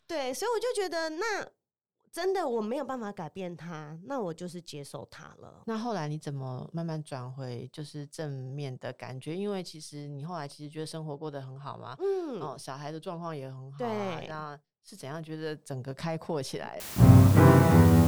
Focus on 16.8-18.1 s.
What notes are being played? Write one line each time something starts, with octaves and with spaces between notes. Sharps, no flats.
A#1 G2 C3
F#1 C3 D#3 E3
E2 G2